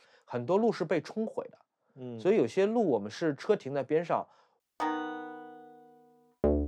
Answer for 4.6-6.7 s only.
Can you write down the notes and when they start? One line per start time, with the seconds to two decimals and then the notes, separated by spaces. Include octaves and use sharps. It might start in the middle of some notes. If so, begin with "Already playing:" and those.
4.80 D#3 B3
6.44 D2